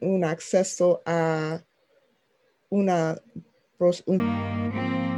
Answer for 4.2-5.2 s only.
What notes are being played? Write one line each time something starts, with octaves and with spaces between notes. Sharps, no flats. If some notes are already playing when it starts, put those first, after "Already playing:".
Already playing: G2 D#3 G3 A#3
G#2 F3 A#3 C4